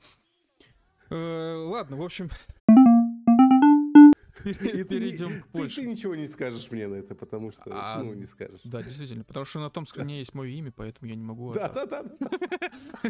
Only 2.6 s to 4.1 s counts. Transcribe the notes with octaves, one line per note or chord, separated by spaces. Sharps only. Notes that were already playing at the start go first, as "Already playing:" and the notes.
A3
C4
A#3
A#3
C4
C4
D4
D4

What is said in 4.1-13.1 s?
Перейдем к Польше. Ты ничего не скажешь мне на это, потому что, а, ну, не скажешь. Да, действительно, потому что на том скрине есть мое имя, поэтому я не могу... Да, да, да.